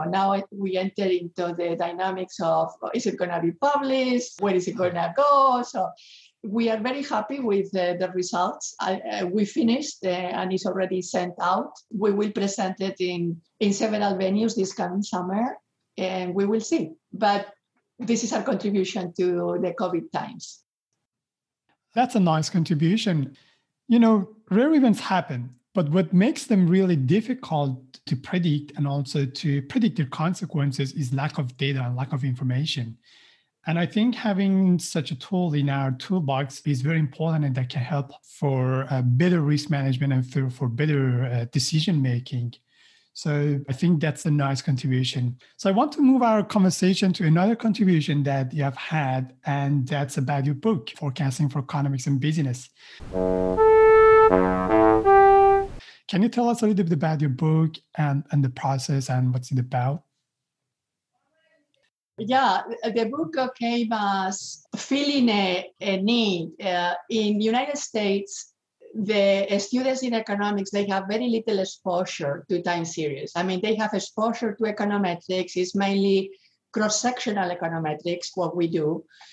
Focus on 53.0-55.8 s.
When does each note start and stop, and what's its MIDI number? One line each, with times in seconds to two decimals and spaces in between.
53.12 53.52 42
53.57 54.26 69
54.29 54.68 42
54.68 54.97 45
55.05 55.61 67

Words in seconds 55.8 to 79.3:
Can you tell us a little bit about your book and, and the process and what's it about? Yeah, the book came as filling a, a need. Uh, in the United States, the students in economics, they have very little exposure to time series. I mean, they have exposure to econometrics. It's mainly cross-sectional econometrics, what we do.